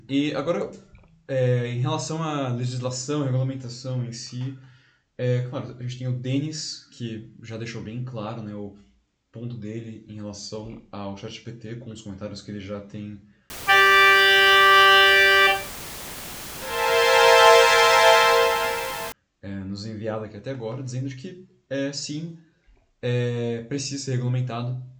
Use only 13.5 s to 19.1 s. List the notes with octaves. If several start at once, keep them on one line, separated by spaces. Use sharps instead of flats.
G4 D5
A#4 C5 E5 G#5 A5 C6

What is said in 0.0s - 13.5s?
E agora, é, em relação à legislação, regulamentação em si, é, claro, a gente tem o Denis, que já deixou bem claro né, o ponto dele em relação ao ChatGPT, com os comentários que ele já tem